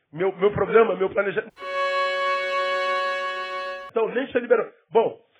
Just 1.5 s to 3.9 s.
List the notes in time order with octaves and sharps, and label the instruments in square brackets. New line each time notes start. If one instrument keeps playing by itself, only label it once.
[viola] F#4 C#5